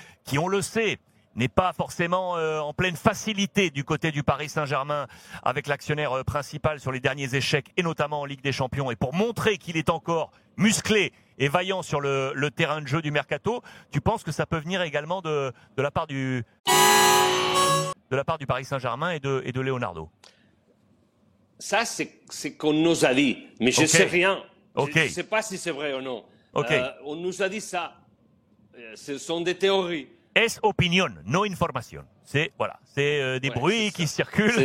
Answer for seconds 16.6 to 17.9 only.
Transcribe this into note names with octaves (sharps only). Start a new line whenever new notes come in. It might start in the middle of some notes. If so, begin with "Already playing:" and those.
D#3 F#4 G#4 B5
C#5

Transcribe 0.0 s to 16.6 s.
qui on le sait, n'est pas forcément euh, en pleine facilité du côté du Paris Saint-Germain avec l'actionnaire euh, principal sur les derniers échecs et notamment en Ligue des Champions et pour montrer qu'il est encore musclé et vaillant sur le, le terrain de jeu du mercato, tu penses que ça peut venir également de, de la part du